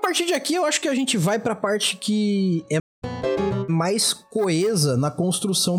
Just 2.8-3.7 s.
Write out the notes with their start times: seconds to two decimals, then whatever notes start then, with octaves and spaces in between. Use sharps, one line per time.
3.03 F2 A#2 B3
3.23 D4 G4 B4 C5 E5
3.37 E2 G3 G4 G#4 C#5
3.51 B2 G3